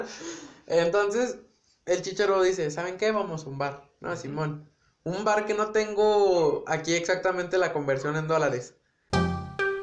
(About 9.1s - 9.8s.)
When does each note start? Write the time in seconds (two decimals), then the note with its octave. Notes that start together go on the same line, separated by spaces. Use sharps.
9.13 F2 C#3 F3 G#3 G4
9.59 G4